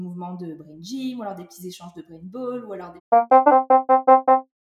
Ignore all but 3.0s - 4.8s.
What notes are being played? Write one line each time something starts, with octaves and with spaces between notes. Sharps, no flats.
A#3
C4
D4
C4
C4
C4
C4
C4